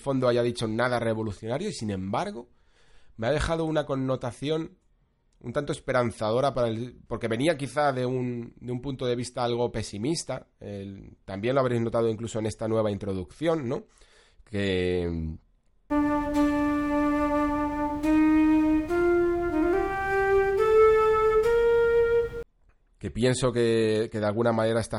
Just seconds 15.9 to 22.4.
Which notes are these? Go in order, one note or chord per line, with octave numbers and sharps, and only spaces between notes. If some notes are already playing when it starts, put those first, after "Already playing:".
Already playing: D4
D4
D#4
F4
D#4
F4
G4
A4
A#4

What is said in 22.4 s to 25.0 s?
que pienso que, que, de alguna manera esta